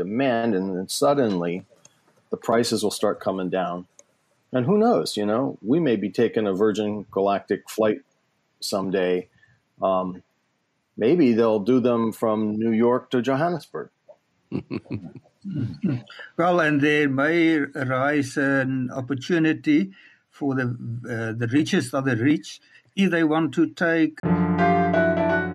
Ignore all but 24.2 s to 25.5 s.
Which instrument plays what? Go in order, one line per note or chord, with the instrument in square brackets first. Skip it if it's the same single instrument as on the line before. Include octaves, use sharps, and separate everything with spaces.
[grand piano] F#2 D3 F3
[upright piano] F4 G4
E4 F#4
D4 E4
F#4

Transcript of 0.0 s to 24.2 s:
demand, and then suddenly the prices will start coming down. And who knows? You know, we may be taking a Virgin Galactic flight someday. Um, maybe they'll do them from New York to Johannesburg. well, and there may arise an opportunity for the uh, the richest of the rich if they want to take,